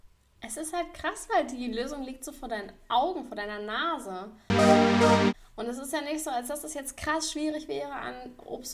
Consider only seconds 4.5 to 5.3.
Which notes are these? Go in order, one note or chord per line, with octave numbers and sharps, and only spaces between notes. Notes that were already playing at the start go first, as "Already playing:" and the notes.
Already playing: G2 G3 A#3
D#5 G5
A#4 D#5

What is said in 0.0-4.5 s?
Es ist halt krass, weil die Lösung liegt so vor deinen Augen, vor deiner Nase.